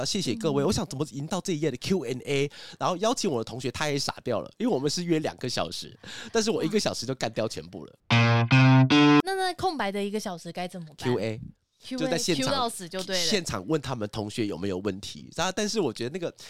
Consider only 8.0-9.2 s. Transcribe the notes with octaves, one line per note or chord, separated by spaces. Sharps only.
A#2
C3
D3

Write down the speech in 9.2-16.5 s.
那那空白的一个小时该怎么办 Q&A？Q 就在现场到死就对了。现场问他们同学有没有问题，然后但是我觉得那个